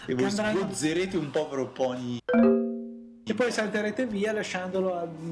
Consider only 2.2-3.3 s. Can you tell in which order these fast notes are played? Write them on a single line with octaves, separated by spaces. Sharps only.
B4 A#3 C5 G4